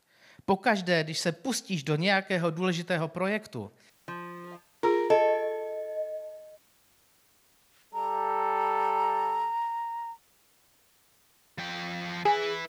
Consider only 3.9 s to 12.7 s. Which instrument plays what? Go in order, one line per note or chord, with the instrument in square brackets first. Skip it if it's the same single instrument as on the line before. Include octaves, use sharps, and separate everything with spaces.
[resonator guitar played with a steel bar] F3
[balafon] F4 G#4 [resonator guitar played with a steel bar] A#4
[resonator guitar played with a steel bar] A4 [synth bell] D#5
[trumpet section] G3 A4 [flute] A#5
[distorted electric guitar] F3 G5
[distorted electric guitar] E4 B4 [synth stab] G#4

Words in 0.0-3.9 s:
Pokaždé, když se pustíš do nějakého důležitého projektu,